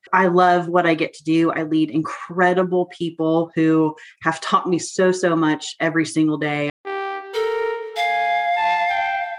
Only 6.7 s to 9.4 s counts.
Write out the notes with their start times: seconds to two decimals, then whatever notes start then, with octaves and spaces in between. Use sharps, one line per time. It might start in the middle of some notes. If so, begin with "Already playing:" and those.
6.85 G4
7.34 A4 A#4
7.96 F5 G#5
8.56 A5
8.90 G5